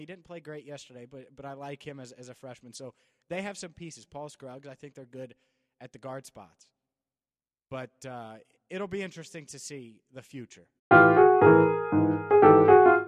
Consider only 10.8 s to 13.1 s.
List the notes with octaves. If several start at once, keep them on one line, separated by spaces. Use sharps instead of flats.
A2 E3 F4 G4
F#4 G#4
A2 E3 G#4 A#4
G#2 E3
G#4
G#2 E3 G4 A4
F#4 G#4
F4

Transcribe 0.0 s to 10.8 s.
He didn't play great yesterday, but but I like him as, as a freshman. So they have some pieces. Paul Scruggs, I think they're good at the guard spots. But uh, it'll be interesting to see the future.